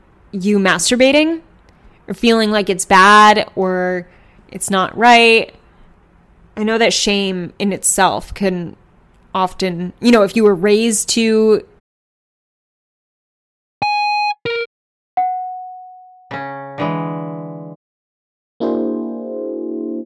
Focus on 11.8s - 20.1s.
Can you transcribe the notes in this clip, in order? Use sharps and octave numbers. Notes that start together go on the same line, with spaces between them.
G#5
A#4
F#5
C#3 C#4
D3 E3 G#3
A#3 D4 E4 F#4 G#4 C5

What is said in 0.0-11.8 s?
you masturbating or feeling like it's bad or it's not right. I know that shame in itself can often, you know, if you were raised to